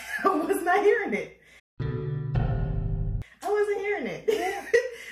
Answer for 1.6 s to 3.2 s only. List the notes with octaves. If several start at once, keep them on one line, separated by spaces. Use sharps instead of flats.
B2 D3
D#1 G#1 C3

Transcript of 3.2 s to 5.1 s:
I wasn't hearing it.